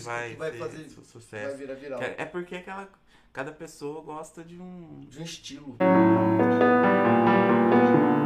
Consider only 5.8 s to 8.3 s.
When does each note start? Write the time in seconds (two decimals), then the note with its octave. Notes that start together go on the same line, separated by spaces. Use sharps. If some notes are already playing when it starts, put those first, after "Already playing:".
Already playing: A2 F#3 C#4
5.94 A2
6.16 A2
6.39 B3
6.61 B3
6.83 G3
7.05 A#2
7.27 G3
7.49 A#2
7.72 B3
7.94 D3